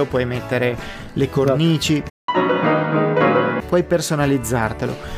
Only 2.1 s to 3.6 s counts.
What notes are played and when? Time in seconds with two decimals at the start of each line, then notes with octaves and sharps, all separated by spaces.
2.28 B5
2.34 B2 F#3 C#4 A#5
2.49 B4
2.63 D#3 A#3 D#4
2.92 D#3 G#3 D#4
3.16 B4
3.20 A#2 F#3 A#3 C#4 C#5
3.35 B4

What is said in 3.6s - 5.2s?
puoi personalizzartelo.